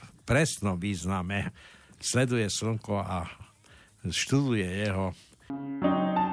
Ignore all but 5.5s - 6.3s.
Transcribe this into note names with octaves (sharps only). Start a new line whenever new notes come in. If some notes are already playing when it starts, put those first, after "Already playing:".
Already playing: C#3
F#3 C4 D#4
A5